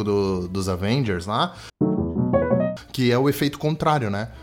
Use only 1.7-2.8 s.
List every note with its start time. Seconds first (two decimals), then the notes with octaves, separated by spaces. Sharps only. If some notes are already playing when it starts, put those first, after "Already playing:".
1.81 D#3 F#3 A3
1.98 E2
2.15 B2 F#3
2.33 E2 C#5
2.42 B4
2.50 B2 F#3 C#5
2.60 D#5